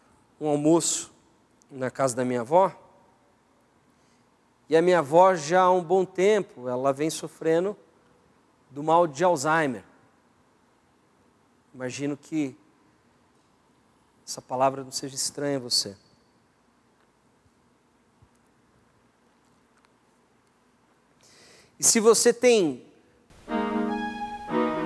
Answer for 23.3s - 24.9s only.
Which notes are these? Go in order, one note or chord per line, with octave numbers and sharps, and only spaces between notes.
G#3 A#3 D#4
G#5
E3 A#3 D#4 F#4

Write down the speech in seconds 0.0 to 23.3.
um almoço na casa da minha avó. E a minha avó já há um bom tempo, ela vem sofrendo do mal de Alzheimer. Imagino que essa palavra não seja estranha a você. E se você tem